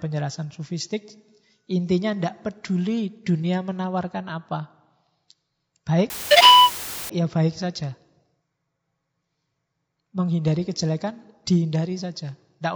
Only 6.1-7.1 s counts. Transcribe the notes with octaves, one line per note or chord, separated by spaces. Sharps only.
D5
F5
B5